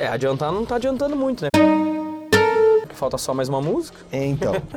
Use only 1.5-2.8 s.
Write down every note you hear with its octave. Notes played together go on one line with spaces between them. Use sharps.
D#4
A4 A#4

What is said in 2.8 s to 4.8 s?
Porque falta só mais uma música. É, então.